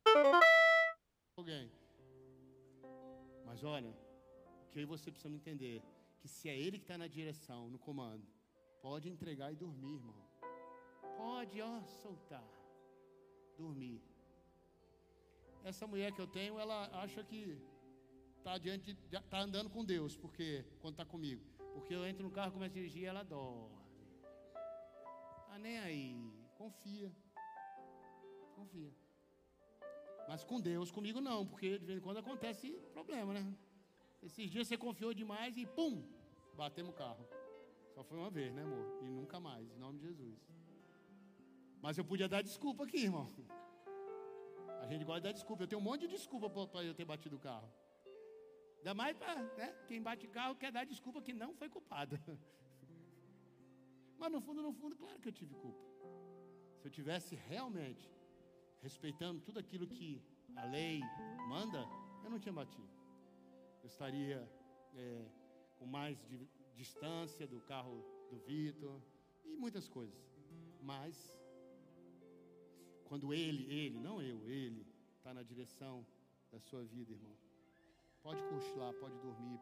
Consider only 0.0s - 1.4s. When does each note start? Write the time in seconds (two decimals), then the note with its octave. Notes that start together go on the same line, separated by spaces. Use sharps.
0.06 A4
0.15 D4
0.24 C#4
0.32 F4
0.41 E5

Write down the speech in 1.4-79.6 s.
alguém. Mas olha, o que você precisa entender que se é ele que está na direção, no comando, pode entregar e dormir, irmão. Pode, ó, soltar, dormir. Essa mulher que eu tenho, ela acha que está diante, está andando com Deus, porque quando está comigo, porque eu entro no carro, começo a dirigir, ela dorme. Ah, nem aí, confia confia. Mas com Deus, comigo não, porque de vez em quando acontece problema, né? Esses dias você confiou demais e pum, batemos o carro. Só foi uma vez, né, amor? E nunca mais, em nome de Jesus. Mas eu podia dar desculpa aqui, irmão. A gente gosta de dar desculpa. Eu tenho um monte de desculpa para eu ter batido o carro. Ainda mais para né, quem bate carro quer dar desculpa que não foi culpado. Mas no fundo, no fundo, claro que eu tive culpa. Se eu tivesse realmente respeitando tudo aquilo que a lei manda, eu não tinha batido. Eu estaria é, com mais distância do carro do Vitor e muitas coisas. Mas, quando ele, ele, não eu, ele, está na direção da sua vida, irmão, pode cochilar, pode dormir,